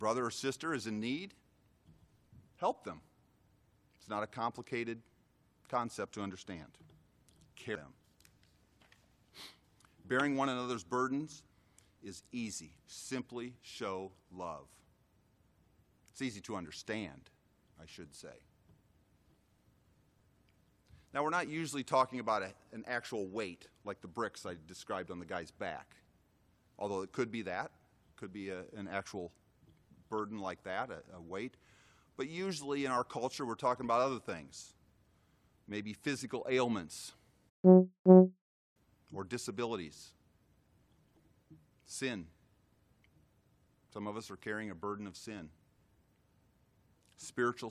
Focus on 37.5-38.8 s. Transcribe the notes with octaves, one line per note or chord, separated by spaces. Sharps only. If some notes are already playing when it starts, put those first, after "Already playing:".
F#3
F#3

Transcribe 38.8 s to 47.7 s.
or disabilities, sin, Some of us are carrying a burden of sin, spiritual